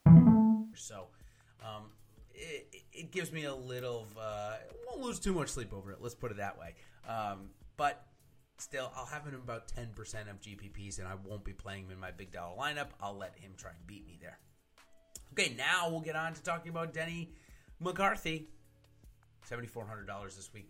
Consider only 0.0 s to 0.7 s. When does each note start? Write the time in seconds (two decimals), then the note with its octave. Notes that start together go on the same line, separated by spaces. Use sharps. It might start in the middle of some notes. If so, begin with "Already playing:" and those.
0.06 E3
0.16 B3
0.27 A3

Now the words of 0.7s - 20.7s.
So um, it, it, gives me a little. Uh, won't lose too much sleep over it. Let's put it that way. Um, but Still, I'll have him in about 10% of GPPs, and I won't be playing him in my big dollar lineup. I'll let him try and beat me there. Okay, now we'll get on to talking about Denny McCarthy. $7,400 this week.